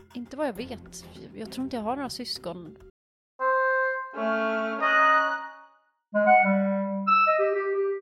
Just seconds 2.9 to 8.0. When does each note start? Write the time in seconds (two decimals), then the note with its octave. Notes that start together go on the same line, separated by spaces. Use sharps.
3.40 C5
4.15 A3 C#4 F6
4.82 C#4 D#5 A#5 F#6
6.14 G#3
6.26 F#5
6.44 G3
7.07 E6
7.27 D#5
7.39 G4
7.54 G4
7.75 G4